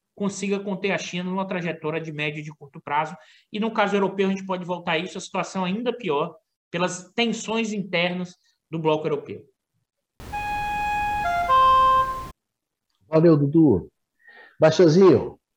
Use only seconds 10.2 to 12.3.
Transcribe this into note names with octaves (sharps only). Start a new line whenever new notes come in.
G#5
F5
C5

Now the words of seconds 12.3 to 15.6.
Valeu, Dudu. Baixazinho,